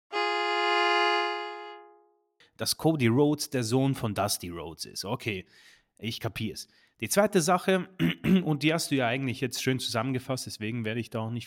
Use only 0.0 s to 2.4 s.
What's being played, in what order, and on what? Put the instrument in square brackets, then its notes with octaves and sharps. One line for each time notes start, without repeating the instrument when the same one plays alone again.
[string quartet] F4 G#4